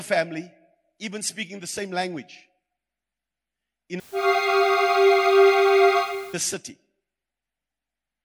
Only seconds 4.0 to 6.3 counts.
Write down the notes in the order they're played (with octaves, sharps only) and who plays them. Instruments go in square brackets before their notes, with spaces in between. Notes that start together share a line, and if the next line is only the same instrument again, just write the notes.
[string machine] G4 F5 C#6 D#6 C7